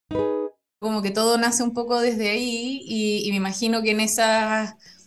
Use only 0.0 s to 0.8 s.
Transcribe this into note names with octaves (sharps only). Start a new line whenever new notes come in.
D#4 G#4 B4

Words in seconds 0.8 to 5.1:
Como que todo nace un poco desde ahí y, y me imagino que en esas